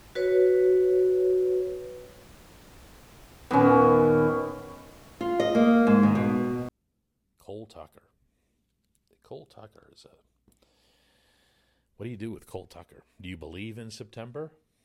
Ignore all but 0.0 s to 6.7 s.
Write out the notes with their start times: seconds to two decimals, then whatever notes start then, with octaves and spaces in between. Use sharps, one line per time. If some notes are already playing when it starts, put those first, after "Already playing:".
0.15 F#4 B4 C#5
3.51 D#2 A#2 B3 C#4
5.21 F4
5.40 D#5
5.55 A#3
5.87 G#2
6.03 D#3
6.15 B2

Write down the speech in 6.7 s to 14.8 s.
Cole Tucker. Cole Tucker is a. What do you do with Cole Tucker? Do you believe in September?